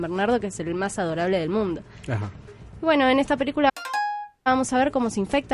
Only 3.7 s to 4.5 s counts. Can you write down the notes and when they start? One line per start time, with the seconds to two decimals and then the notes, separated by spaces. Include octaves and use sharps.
3.76 F5
3.85 C5
3.94 G#5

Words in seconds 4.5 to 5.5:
vamos a ver cómo se infecta